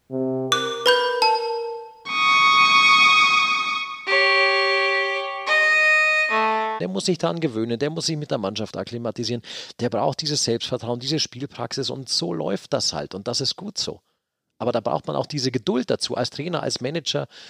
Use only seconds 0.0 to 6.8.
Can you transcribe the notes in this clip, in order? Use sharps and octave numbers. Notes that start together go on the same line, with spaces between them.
C3
A#4 D6 F#6
B4 B5 G6
A5
C#6 D#6
G4 C#5
D#5
A3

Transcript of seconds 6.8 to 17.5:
Der muss sich daran gewöhnen, der muss sich mit der Mannschaft akklimatisieren. Der braucht dieses Selbstvertrauen, diese Spielpraxis und so läuft das halt und das ist gut so. Aber da braucht man auch diese Geduld dazu, als Trainer, als Manager,